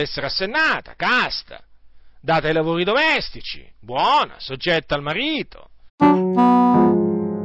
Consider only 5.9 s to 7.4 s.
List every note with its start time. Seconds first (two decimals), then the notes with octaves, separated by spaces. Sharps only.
6.01 F#3 D4
6.37 B3
6.74 F3 G#3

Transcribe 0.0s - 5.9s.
essere assennata, casta, data ai lavori domestici, buona, soggetta al marito,